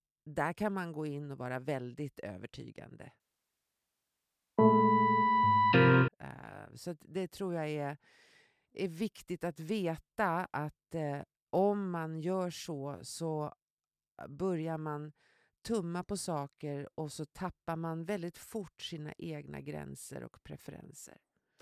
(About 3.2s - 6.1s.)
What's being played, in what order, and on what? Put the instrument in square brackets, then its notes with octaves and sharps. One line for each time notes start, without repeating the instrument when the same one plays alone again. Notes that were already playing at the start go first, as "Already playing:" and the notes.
[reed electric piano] A#2 G#3 A3 [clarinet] B5
[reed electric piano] G#2
[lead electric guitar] C3 F3 [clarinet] A#4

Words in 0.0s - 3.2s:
där kan man gå in och vara väldigt övertygande.